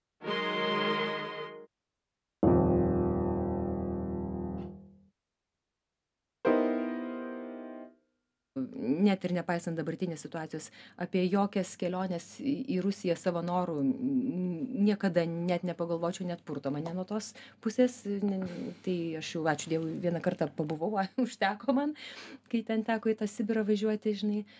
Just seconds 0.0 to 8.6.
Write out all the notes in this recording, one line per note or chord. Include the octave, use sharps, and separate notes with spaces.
D#3 F#3 G#3 A#4 D#5 C6
D#1 F2
B3 D#4 E4 G4 A#4 C5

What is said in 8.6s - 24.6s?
net ir nepaisant dabartinės situacijos, apie jokias keliones į, Rusiją savo norų niekada net nepagalvočiau, net purto mane nuo tos pusės. Tai aš jau, ačiū Dievui, vieną kartą pabuvau, užteko man, kai ten teko į tą Sibirą važiuoti, žinai.